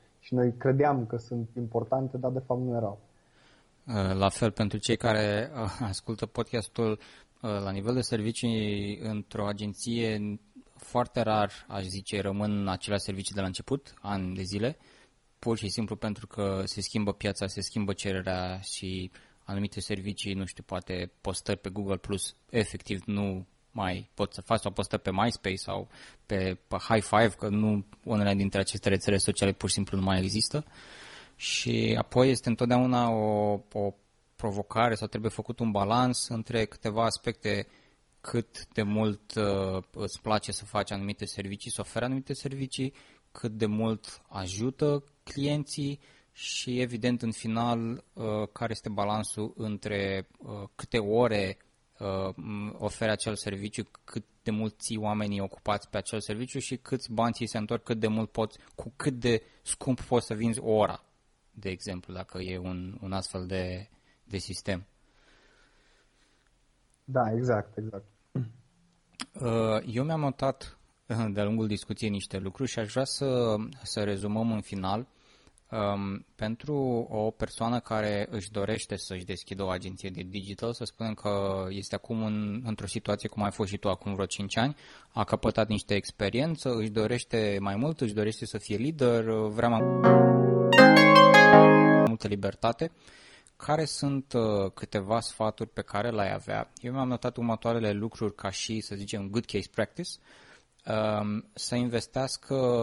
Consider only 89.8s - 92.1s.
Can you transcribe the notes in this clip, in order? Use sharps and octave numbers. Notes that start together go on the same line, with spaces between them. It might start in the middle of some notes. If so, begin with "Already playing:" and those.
Already playing: C3 F#3 A#3 C#5
C3 F#3 A#3
A#5
D#3 G#3 C4 D#4 C5 C6
C#5 C#6
C5 C6
G#4 G#5
D#3 G#3 C4 D#4